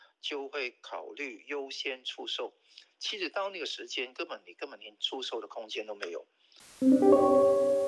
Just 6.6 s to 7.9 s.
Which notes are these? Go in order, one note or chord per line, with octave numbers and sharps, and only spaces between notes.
C4
D4
G4
C#5